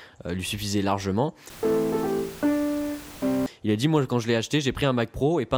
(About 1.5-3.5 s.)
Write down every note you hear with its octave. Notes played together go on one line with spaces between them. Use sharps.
E3 A3 C4 A4
A4
G4
D4
C3 G3 C4